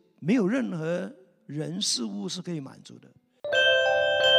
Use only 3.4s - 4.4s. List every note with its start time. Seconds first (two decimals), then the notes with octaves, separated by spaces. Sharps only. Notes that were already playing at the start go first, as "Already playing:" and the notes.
3.44 D5
3.52 C5 E5 G6 E7 G7
3.86 D5 G5
4.20 C5 E5 G6 E7 G7